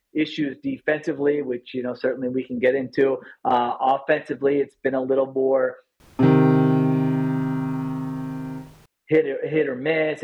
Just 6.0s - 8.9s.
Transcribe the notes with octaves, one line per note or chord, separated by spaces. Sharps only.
C3 D#3